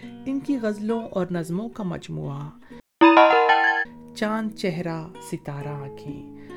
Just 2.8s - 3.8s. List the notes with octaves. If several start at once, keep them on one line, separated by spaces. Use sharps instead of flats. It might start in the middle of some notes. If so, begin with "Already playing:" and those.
E4 A#5 B5 D#7
D#5 F#5 A5 B5 C6 F6
A#4 F#5
G5 A5 A6
G#6 A6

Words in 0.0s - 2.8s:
ان کی غزلوں اور نظموں کا مجموعہ